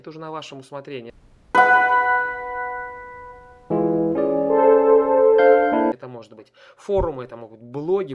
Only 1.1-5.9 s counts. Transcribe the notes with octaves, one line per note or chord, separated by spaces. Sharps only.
B4 F#5
E3 G#3 F4
C#4 G#4 D5
A4 C5
D4 F5 G6
A#3 D4 E4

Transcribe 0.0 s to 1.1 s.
Это уже на вашем усмотрении.